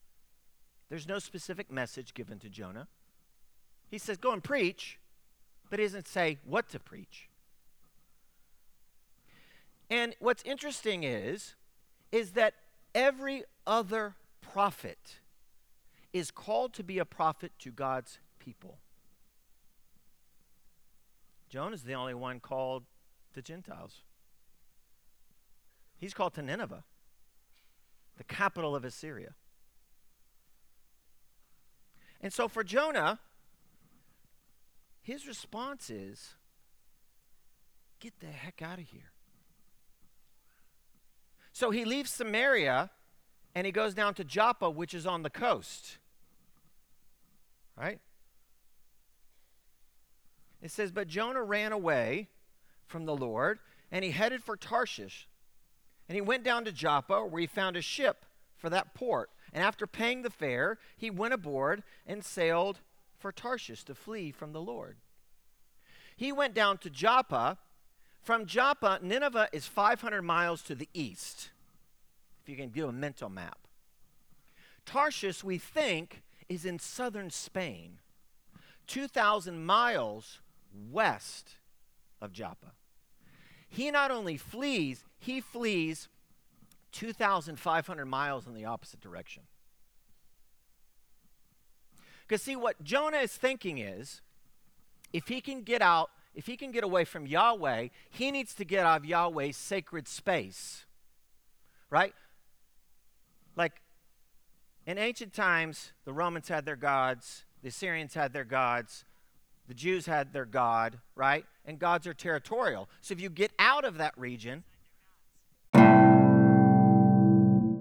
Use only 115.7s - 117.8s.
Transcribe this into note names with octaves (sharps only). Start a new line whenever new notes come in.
C2 A2